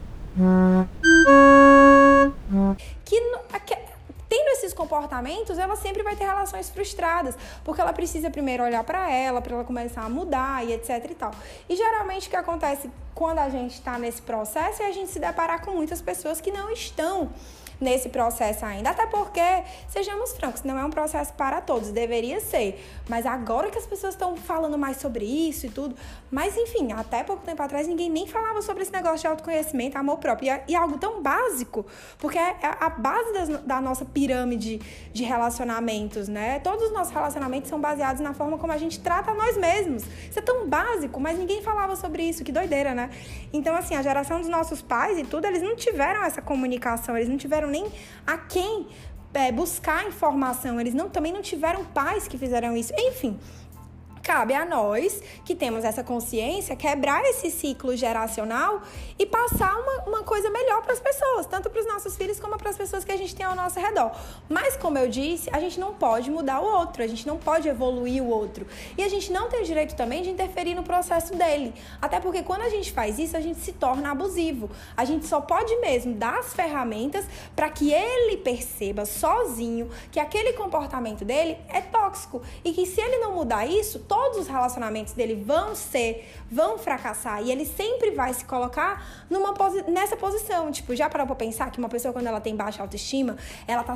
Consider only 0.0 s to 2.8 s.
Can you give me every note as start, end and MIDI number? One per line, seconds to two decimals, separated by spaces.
0.36 0.81 54
1.04 1.22 64
1.04 1.23 91
1.26 2.26 61
1.26 2.22 73
2.50 2.71 55